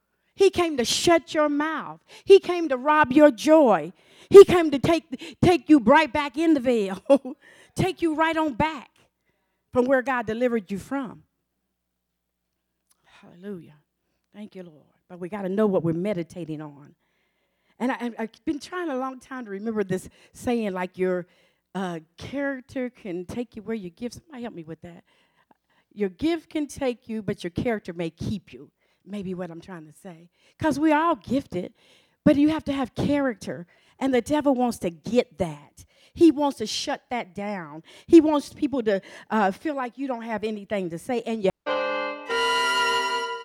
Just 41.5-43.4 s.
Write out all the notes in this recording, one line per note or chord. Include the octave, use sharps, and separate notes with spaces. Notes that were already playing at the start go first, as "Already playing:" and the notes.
G#3 D4 C5
C3 G4 A#4 B5 F6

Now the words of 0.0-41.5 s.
He came to shut your mouth. He came to rob your joy. He came to take, take you right back in the veil, take you right on back from where God delivered you from. Hallelujah. Thank you, Lord. But we got to know what we're meditating on. And I, have been trying a long time to remember this saying, like your uh, character can take you where you give. Somebody help me with that. Your gift can take you, but your character may keep you. Maybe what I'm trying to say. Because we're all gifted, but you have to have character. And the devil wants to get that. He wants to shut that down. He wants people to uh, feel like you don't have anything to say, and you